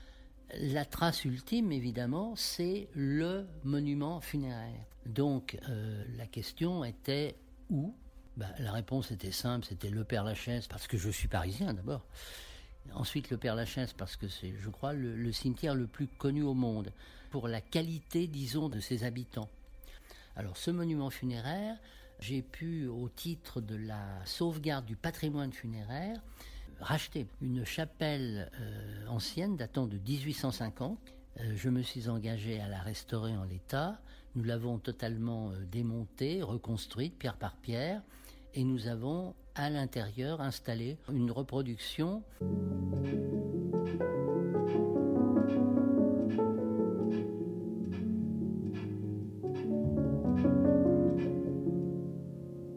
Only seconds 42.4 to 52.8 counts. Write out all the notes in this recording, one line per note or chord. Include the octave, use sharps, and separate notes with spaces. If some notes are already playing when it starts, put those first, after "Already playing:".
Already playing: F#2 C#3 F3 A4
G#3
F#2
C#3
G#3
G#3
F3
F2 A4
F3
B4
C#3
A4
F3
G#2 G#4
G#3 F4
G#2 C#4
G#2 B3
G#3 C#4
G#2 B3
G#2 C#4
G#3 D4
A2
A2 A4
A2 B4
F#3 A4
A2 G#4
A2
F3
A2
F#2
A3
D3
F#3
G#2
G#2
G#2
G#2
C#3 F#4
A3
D4
D2
C#4
C#3
F#2 B3
C#3 C#4
C#3 D4
C#3 F4
F3
C#3
C#3
F3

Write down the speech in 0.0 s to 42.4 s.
la trace ultime, évidemment, c'est le monument funéraire. Donc, euh, la question était où bah, La réponse était simple, c'était le Père Lachaise, parce que je suis parisien d'abord. Ensuite, le Père Lachaise, parce que c'est, je crois, le cimetière le plus connu au monde, pour la qualité, disons, de ses habitants. Alors ce monument funéraire, j'ai pu, au titre de la sauvegarde du patrimoine funéraire, racheter une chapelle euh, ancienne datant de 1850. Euh, je me suis engagé à la restaurer en l'état. Nous l'avons totalement euh, démontée, reconstruite pierre par pierre, et nous avons à l'intérieur installé une reproduction